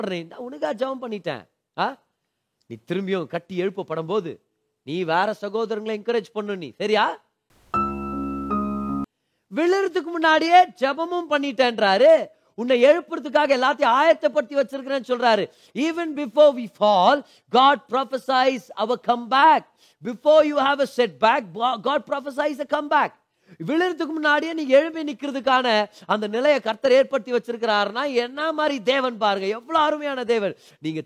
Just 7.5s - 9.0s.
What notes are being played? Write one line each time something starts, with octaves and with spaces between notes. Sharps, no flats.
C#2 E6
C#4
G#3 D#6
C#3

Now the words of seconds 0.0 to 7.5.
பண்ணுறேன் நான் உனக்கா ஜெபம் பண்ணிட்டேன். ஆ? நீ திரும்பியும் கட்டி எழுப்பப்படும் போது நீ வேற சகோதரங்களை என்கரேஜ் பண்ணு நீ. சரியா?